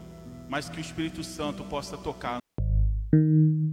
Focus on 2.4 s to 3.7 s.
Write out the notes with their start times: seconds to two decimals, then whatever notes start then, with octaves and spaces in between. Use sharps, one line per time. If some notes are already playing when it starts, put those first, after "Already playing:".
2.58 G#1
3.13 D#3